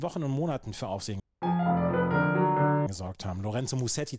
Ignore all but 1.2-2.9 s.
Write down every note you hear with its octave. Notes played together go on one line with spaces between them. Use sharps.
F3 G#5
F5
F1
D5
F3 B4
D3 A#4
F#3
D3